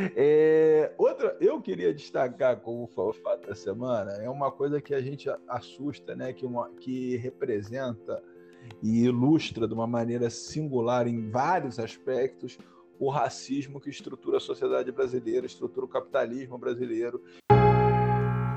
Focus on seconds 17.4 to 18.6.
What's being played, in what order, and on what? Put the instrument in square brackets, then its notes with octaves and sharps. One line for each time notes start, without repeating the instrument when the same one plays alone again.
[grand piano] B1 [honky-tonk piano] G#4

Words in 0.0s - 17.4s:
É, outra, eu queria destacar como foi o fato da semana, é uma coisa que a gente assusta, né? Que, uma, que representa e ilustra de uma maneira singular em vários aspectos o racismo que estrutura a sociedade brasileira, estrutura o capitalismo brasileiro,